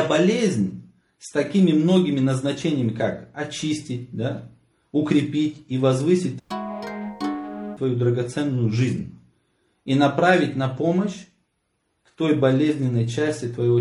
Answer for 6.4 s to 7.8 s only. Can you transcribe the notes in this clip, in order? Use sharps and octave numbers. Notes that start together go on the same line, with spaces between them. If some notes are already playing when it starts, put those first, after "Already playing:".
G#3 E4 F#4
A#4 C5
G#3 D4 F#4 A4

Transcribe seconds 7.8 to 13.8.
твою драгоценную жизнь и направить на помощь к той болезненной части твоего